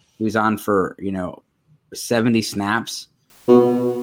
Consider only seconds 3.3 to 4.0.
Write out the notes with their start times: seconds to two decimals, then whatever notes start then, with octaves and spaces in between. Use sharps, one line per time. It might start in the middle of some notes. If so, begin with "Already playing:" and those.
3.48 B2